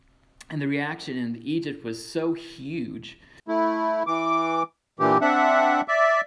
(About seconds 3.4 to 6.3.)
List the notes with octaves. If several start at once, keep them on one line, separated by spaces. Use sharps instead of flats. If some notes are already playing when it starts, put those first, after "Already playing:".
A3 E4
E3 D6
A#2 D3 E3 G4
C4 D4 E5 F#5
D5 E5